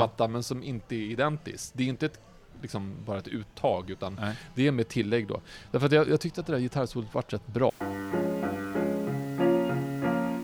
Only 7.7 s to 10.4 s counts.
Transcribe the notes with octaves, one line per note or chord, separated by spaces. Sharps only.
G2
F3 G#3 C#4
G2
F3 G#3 C#4
C#3
F3 A#3 C#4 F4
C#3
F3 A#3 C#4 F4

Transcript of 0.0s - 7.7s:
plattan men som inte är identiskt. Det är inte ett, liksom bara ett uttag utan Nej. det är med tillägg då. Därför att jag, jag tyckte att det där gitarrsolot vart rätt bra.